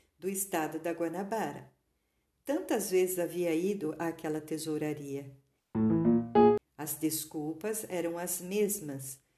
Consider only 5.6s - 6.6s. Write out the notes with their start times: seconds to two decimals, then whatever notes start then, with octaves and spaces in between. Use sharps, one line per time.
5.75 A2
5.90 E3
6.05 A#2
6.35 A#2 G#4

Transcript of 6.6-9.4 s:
As desculpas eram as mesmas: